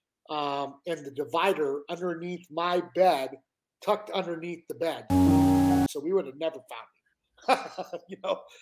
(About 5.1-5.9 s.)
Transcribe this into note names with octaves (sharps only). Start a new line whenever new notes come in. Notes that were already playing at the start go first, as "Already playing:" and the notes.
Already playing: F#2 G#5
D#3
F#5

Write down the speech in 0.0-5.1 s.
um, and the divider underneath my bed, tucked underneath the bed.